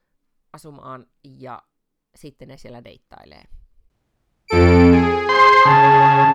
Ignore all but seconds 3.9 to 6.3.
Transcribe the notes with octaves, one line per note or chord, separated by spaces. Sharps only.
F2 A4 D7
G#4
C5 C6
C#3 A5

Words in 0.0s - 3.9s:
asumaan ja sitten ne siellä deittailee.